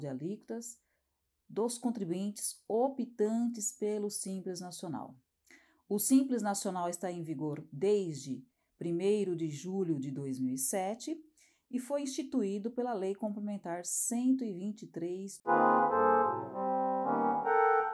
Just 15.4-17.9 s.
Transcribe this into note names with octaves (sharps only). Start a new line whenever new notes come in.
D#3 A#3 C4 F4 G#4 B4
G2 A#3 G#4 A4 C5
A2 C3 F#3
G3 C4
D#3 G3 A#3 B3 C#4
A4 A#4 F#5 G5 A#5